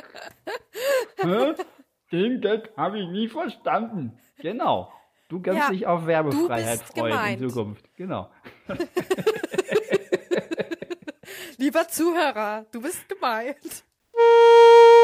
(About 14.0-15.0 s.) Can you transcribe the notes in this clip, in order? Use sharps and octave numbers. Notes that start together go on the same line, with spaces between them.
A#4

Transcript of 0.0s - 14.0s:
Den Gag habe ich nie verstanden. Genau. Du kannst Ja, dich auf Werbefreiheit freuen gemeint. in Zukunft. Genau. lieber Zuhörer, du bist gemeint.